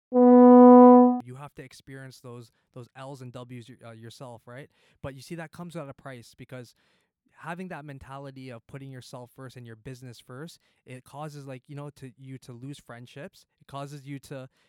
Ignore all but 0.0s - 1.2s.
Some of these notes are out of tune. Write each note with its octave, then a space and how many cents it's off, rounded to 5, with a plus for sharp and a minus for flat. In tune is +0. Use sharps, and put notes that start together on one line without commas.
B3 +5